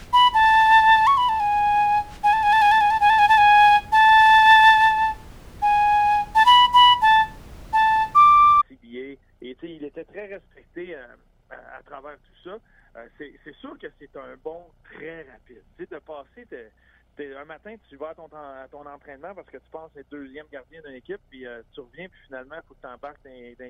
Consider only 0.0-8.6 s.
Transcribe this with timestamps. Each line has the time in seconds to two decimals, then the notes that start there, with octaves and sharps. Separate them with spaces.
0.13 B5
0.34 A5
1.07 C#6
1.17 B5
1.29 A5
1.40 G#5
2.24 G#5
2.33 A5
2.43 G#5
2.53 A5
2.62 G#5
2.72 A5
2.81 G#5
2.90 A5
3.00 G#5
3.10 A5
3.19 G#5
3.29 A5
3.38 G#5
3.92 A5
5.62 G#5
6.35 A5
6.46 B5
6.74 B5
7.02 A5
7.73 A5
8.15 D6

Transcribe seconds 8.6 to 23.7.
CBA. Et il était très respecté euh, à, travers tout ça. Euh, c'est sûr que c'est un bon très rapide. Tu sais, de passer, t'es- un matin, tu vas à ton, à ton entraînement parce que tu penses être deuxième gardien d'une équipe, puis euh, tu reviens, puis finalement, il faut que tu embarques d'un